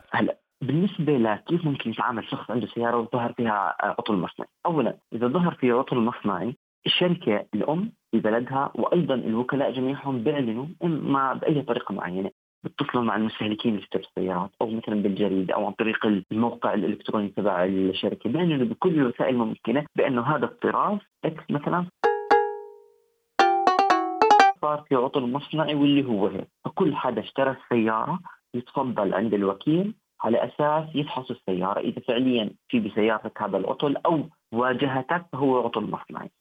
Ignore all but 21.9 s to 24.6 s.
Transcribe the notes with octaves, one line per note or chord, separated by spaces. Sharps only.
G#4 A#4
G#4 A#4
F4 G4
F#4
G4
E4 F#4
A4
G#4
G4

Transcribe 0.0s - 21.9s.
هلا بالنسبة لكيف ممكن يتعامل شخص عنده سيارة وظهر فيها عطل مصنعي، اولا إذا ظهر فيها عطل مصنعي الشركة الأم في بلدها وأيضا الوكلاء جميعهم بيعلنوا اما بأي طريقة معينة بيتصلوا مع المستهلكين اشتروا السيارات أو مثلا بالجريدة أو عن طريق الموقع الإلكتروني تبع الشركة. بيعلنوا بكل الوسائل الممكنة بأنه هذا الطراز إكس مثلا